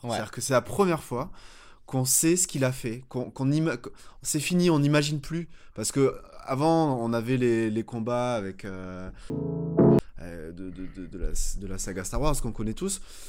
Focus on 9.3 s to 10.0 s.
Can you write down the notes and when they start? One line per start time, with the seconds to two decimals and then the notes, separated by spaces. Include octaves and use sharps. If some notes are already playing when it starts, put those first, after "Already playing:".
Already playing: E2 C#3 A3
9.77 C#3 F3 A3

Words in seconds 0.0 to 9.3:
Ouais. C'est-à-dire que c'est la première fois qu'on sait ce qu'il a fait, qu'on qu'- c'est fini, on n'imagine plus parce que avant on avait les, les combats avec euh,